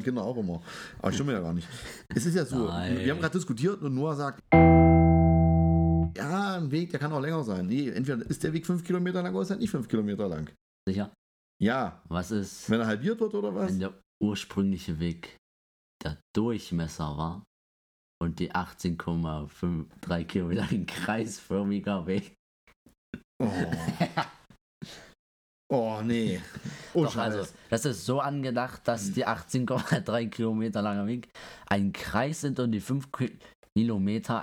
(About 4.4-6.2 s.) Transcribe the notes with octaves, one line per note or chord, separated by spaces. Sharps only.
E2 E3 E4 E5 G5 C7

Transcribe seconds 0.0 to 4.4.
Kinder auch immer. Aber ich stimme ja gar nicht. Es ist ja so, Nein. wir haben gerade diskutiert und Noah sagt,